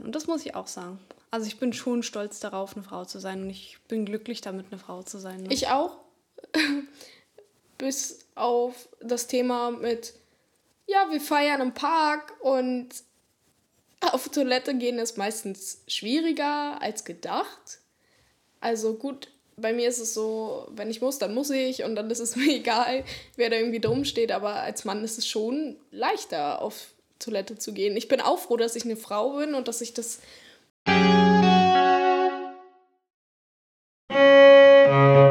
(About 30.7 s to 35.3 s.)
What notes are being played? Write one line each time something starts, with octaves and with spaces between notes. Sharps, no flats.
F#2 G4 G#4 G5
F#4
C#4
C#4
C#3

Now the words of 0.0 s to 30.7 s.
Und das muss ich auch sagen. Also ich bin schon stolz darauf, eine Frau zu sein und ich bin glücklich damit, eine Frau zu sein. Ne? Ich auch. Bis auf das Thema mit, ja, wir feiern im Park und auf Toilette gehen ist meistens schwieriger als gedacht. Also gut, bei mir ist es so, wenn ich muss, dann muss ich und dann ist es mir egal, wer da irgendwie drum steht. Aber als Mann ist es schon leichter, auf Toilette zu gehen. Ich bin auch froh, dass ich eine Frau bin und dass ich das